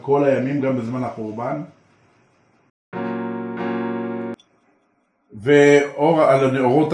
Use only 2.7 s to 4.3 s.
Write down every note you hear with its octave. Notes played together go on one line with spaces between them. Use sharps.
A#2 F#3 A#3 C#4
A#2 F#3 A#3 C#4